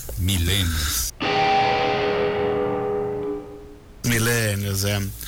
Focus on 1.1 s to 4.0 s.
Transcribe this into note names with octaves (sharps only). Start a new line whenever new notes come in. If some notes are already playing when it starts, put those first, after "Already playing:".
D4 G#4 B4 D#5 G5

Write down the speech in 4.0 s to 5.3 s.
Milênios, é.